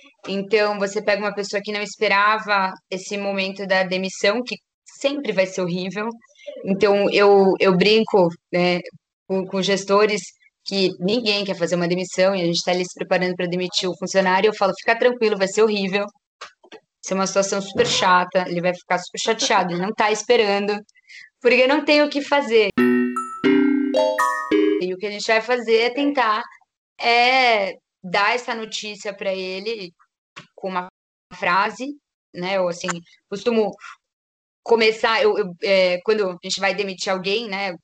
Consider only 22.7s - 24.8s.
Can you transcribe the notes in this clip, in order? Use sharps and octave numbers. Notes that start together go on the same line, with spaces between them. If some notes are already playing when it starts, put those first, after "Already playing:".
B3 F#4 A#6
E6
C4 D4 G4
C5 D#5 A5
B5 C#6 D#6 A6 A#6
D#4 G4 G#4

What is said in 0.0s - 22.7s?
Então, você pega uma pessoa que não esperava esse momento da demissão, que sempre vai ser horrível. Então, eu, eu brinco né, com, com gestores que ninguém quer fazer uma demissão e a gente está ali se preparando para demitir o funcionário, eu falo, fica tranquilo, vai ser horrível. Vai ser uma situação super chata, ele vai ficar super chateado, ele não está esperando, porque não tem o que fazer.